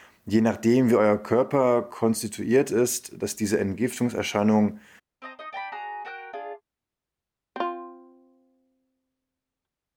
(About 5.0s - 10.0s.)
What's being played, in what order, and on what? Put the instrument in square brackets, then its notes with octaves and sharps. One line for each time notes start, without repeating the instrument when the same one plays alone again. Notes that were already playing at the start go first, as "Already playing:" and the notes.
[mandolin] C4 D#5 A#5
D#4 D#5
D4 G5 A#5 B5
F#4 G#4 A#5 F#6
F#4 A#4 G5 F#6
D4 F4 G#4
[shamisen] C4 F4